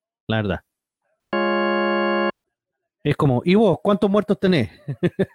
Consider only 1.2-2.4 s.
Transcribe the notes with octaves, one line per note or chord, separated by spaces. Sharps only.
G#3 F4 C#5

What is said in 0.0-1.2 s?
la verdad.